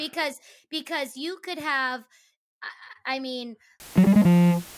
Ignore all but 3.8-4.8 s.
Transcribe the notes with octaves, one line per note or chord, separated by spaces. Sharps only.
F#3
G3
G#3
F3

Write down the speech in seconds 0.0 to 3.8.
because because you could have I mean